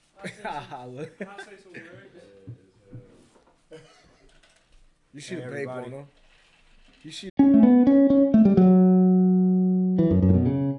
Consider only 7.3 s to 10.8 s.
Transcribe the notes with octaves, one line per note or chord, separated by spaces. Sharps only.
C#4
A3
B3
C#4
C#4
A3
G3
F#3
E3
F#2
F#2
A2
B2
C#3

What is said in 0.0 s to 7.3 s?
I'll say some, Holla. I'll say some words. Uh, you see Hey, the babe everybody. on them. You see